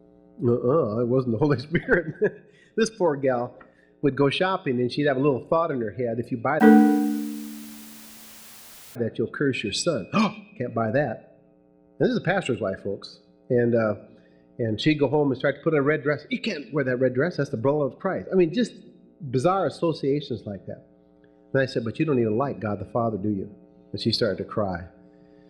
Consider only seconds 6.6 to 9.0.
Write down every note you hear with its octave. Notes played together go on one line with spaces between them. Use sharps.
A3 D4 A4 A#4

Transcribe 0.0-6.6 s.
Uh-uh, it wasn't the Holy Spirit. this poor gal would go shopping and she'd have a little thought in her head, if you buy